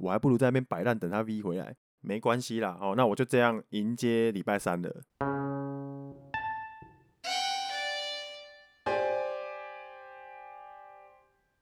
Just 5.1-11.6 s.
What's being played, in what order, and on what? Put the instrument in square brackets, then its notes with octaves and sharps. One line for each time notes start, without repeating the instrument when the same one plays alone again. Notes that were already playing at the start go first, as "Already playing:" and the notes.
[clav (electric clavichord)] C#3
A5
[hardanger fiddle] F#5 G5
D5
[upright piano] G4 C5 D5 G#5